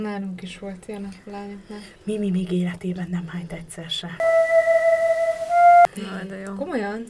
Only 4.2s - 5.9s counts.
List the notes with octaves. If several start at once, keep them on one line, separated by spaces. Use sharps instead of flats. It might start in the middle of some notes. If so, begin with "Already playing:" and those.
Already playing: E5
F5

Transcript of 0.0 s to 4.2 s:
Nálunk is volt ilyen a lányoknál. Mimi még életében nem hányt egyszer se.